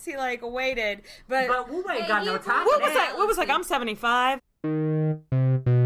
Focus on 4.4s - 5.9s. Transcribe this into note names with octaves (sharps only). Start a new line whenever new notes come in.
D#3
C3
B2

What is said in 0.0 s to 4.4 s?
He like waited, but, But Wu ain't got no time what was that. What was like? I'm 75.